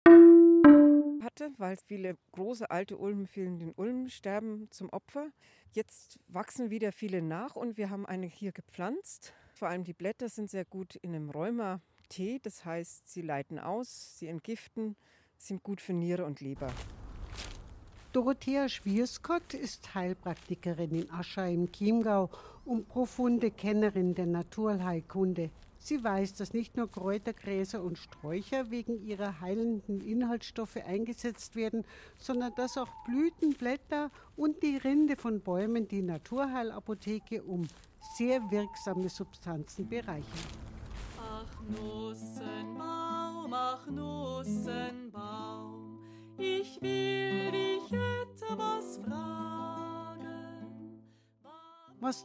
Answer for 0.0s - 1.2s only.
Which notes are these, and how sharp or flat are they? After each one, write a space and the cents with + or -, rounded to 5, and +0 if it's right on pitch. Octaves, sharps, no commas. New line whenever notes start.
E4 +40
D4 -5